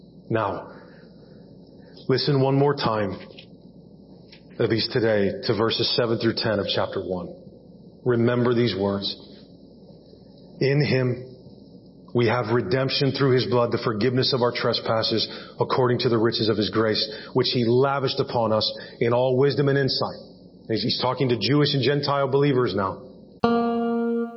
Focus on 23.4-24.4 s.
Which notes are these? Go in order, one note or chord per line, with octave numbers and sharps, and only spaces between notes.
A#3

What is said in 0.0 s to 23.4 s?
Now, listen one more time, at least today, to verses 7 through 10 of chapter 1. Remember these words. In him, we have redemption through his blood, the forgiveness of our trespasses according to the riches of his grace, which he lavished upon us in all wisdom and insight. He's talking to Jewish and Gentile believers now,